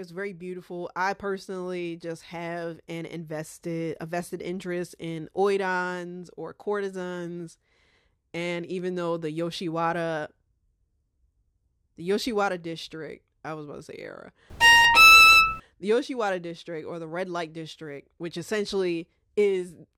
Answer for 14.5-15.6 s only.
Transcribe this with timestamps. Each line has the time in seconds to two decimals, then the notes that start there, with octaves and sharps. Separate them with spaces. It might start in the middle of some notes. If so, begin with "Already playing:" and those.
14.61 A#5
14.96 E6